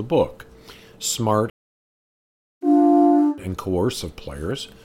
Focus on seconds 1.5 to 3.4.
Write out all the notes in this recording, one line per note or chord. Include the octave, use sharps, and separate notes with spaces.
D4 F4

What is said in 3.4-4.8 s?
and coercive players